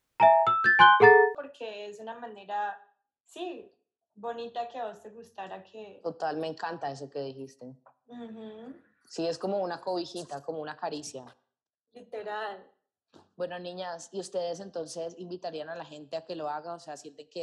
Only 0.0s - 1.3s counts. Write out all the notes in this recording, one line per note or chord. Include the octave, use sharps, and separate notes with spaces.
E5 G#5 A#5
E6
G6 A6
G#5 C6 F#6 G6 G7
G#4 A4 F#5 A#5 A6